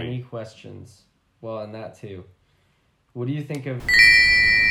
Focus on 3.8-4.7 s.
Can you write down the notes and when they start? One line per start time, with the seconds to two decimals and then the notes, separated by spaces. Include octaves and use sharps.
3.89 B6
3.94 A#6
3.99 D7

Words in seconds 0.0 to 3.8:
any week. questions. Well, and that too. What do you think of